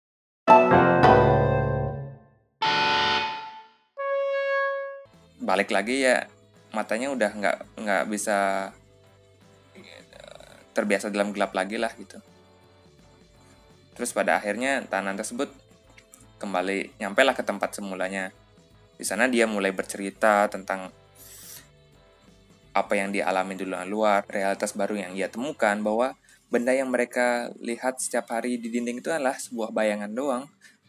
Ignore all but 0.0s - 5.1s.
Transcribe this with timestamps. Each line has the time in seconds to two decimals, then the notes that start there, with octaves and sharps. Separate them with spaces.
0.48 F#3 B3 D5 E5 A5
0.71 F2 C3 A#3 F4 C5 F#5
1.03 C#2 A2 C#3 F#4 B4 D#5 A6
2.62 F#4 A4
4.00 C#5